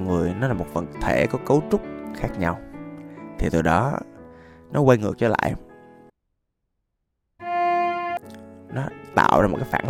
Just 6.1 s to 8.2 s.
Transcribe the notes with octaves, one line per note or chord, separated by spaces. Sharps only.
F4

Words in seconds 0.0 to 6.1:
người nó là một vật thể có cấu trúc khác nhau. Thì từ đó nó quay ngược trở lại